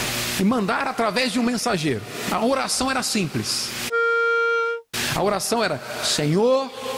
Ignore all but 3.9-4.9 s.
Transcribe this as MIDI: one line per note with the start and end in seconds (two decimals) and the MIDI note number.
3.92 4.74 70